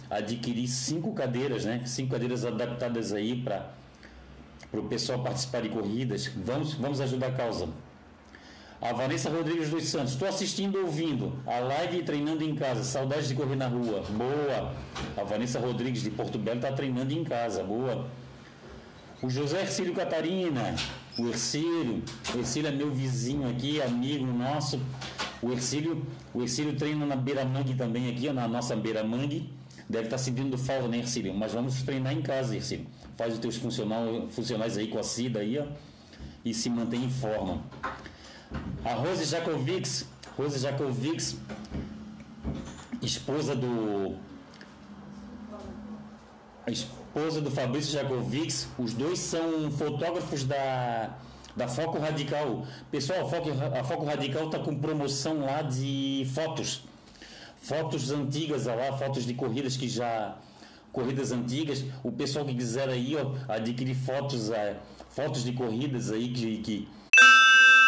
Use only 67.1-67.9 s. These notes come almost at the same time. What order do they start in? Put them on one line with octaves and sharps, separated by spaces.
E7 G6 E6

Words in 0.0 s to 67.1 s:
adquirir cinco cadeiras, né? Cinco cadeiras adaptadas aí para o pessoal participar de corridas. Vamos, vamos ajudar a causa. A Vanessa Rodrigues dos Santos. Estou assistindo ouvindo a live e treinando em casa. Saudades de correr na rua. Boa. A Vanessa Rodrigues de Porto Belo está treinando em casa. Boa. O José Ercílio Catarina. O Ercílio. O Ercílio é meu vizinho aqui, amigo nosso. O Ercílio, o Ercílio treina na Beira Mangue também aqui, na nossa Beira Mangue. Deve estar sentindo falta, né, Ercílio? Mas vamos treinar em casa, Ercílio. Faz os teus funcional, funcionais aí com a Cida aí, ó, e se mantém em forma. A Rose Jakovics, Rose Jakovics, esposa do a esposa do Fabrício Jakovics, os dois são fotógrafos da da Foco Radical. Pessoal, a Foco, a Foco Radical está com promoção lá de fotos fotos antigas lá, fotos de corridas que já corridas antigas. O pessoal que quiser aí ó, adquirir fotos, é, fotos de corridas aí que, que